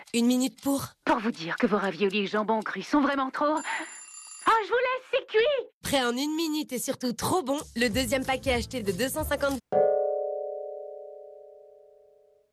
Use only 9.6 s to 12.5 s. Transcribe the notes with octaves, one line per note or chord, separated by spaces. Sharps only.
G#4 A4 C5 D5 D#5 F#5